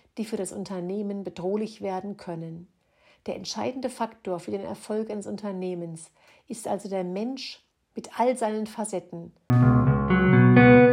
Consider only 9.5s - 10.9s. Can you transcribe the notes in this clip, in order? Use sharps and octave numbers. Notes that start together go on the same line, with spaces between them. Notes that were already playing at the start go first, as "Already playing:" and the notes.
Already playing: B2
C#2
C#2
F#3
B2
C#2 B3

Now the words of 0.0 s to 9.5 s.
die für das Unternehmen bedrohlich werden können. Der entscheidende Faktor für den Erfolg eines Unternehmens ist also der Mensch mit all seinen Facetten,